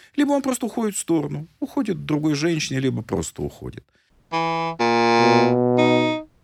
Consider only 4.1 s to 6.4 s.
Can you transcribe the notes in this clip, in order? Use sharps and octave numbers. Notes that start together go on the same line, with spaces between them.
E3
A#2
B2
D#4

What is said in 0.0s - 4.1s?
Либо он просто уходит в сторону, уходит к другой женщине, либо просто уходит.